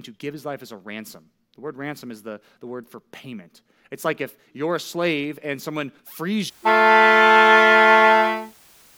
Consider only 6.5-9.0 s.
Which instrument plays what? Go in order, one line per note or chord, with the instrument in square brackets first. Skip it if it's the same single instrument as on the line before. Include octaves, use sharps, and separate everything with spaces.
[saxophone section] A3 [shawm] F4 [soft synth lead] A5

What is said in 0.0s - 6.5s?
to give his life as a ransom the word ransom is the, the word for payment. It's like if you're a slave and someone frees